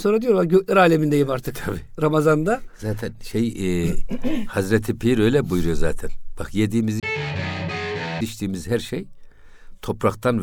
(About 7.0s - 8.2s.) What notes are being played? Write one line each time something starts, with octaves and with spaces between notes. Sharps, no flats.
A4
D2
F#2 D#3
G#4 F#5
E2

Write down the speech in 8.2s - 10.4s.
içtiğimiz her şey topraktan